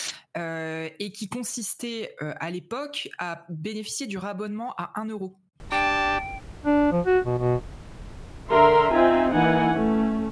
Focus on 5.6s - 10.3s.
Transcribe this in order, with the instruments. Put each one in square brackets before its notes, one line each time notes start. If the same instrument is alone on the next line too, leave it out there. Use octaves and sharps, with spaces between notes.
[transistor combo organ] D4 G4 [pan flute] G5 [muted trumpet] A5
[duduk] D4
F3
F#4
B2
B2
[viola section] D3 A#4 E5 C6
C4 D#4 F4 E5 G#5
E3 A#3 D#4 F#5 G#5
A3 C#4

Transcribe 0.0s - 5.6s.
Euh, et qui consistait euh, à l'époque à bénéficier du rabonnement à 1 euro,